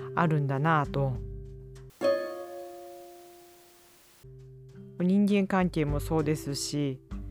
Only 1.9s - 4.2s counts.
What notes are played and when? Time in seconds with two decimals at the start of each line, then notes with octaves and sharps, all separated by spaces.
2.01 F4 C#5 D#5